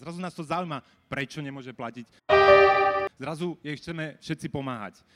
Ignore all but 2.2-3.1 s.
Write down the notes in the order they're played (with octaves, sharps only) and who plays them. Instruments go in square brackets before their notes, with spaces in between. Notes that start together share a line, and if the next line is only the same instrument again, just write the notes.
[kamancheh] G4 [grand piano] D#5
[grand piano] D5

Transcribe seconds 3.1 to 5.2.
Zrazu jej chceme všetci pomáhať.